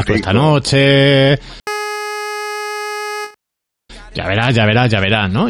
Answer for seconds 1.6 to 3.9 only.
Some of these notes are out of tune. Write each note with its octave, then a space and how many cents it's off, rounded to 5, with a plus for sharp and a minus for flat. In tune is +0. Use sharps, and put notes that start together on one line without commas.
G#4 +15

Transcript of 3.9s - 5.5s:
ya verás, ya verás, ya verás, ¿no?